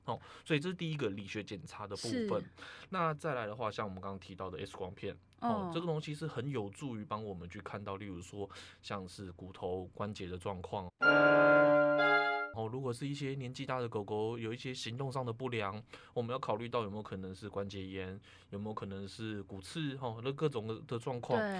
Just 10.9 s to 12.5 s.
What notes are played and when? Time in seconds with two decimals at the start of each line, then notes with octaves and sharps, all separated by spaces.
11.02 E2 G#2 D3 F6
11.98 G#4 F5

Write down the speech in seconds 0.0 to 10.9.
哦，所以这是第一个理学检查的部分。那再来的话，像我们刚刚提到的 X 光片。哦，这个东西是很有助于帮我们去看到，例如说像是骨头关节的状况。